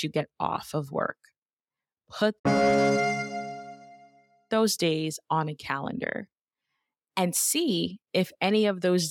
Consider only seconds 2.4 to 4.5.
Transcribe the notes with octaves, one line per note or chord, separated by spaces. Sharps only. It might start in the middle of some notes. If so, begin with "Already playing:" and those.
C#3 G#3 C#4 F5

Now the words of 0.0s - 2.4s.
you get off of work. Put